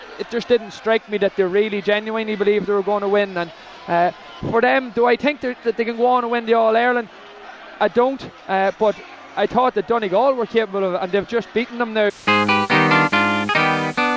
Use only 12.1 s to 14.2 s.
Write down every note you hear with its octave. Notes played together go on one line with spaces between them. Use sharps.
G#2 G#4 C5
G4 B4
D#3 G3 B3 D#4 G4
D4 F4
G#2 D4 F4
G#4
D#3 G3 B3 D#4 G4
B3 D4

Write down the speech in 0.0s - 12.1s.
it just didn't strike me that they really genuinely believed they were going to win. And uh, for them, do I think that they can go on and win the All Ireland? I don't, uh, but I thought that Donegal were capable of, and they've just beaten them now.